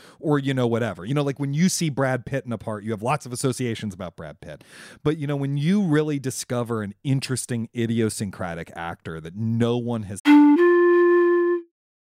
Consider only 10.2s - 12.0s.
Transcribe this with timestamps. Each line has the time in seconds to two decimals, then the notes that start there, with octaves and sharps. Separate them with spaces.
10.26 D4
10.57 F4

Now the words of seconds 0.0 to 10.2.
or you know whatever. You know like when you see Brad Pitt in a part you have lots of associations about Brad Pitt. But you know when you really discover an interesting idiosyncratic actor that no one has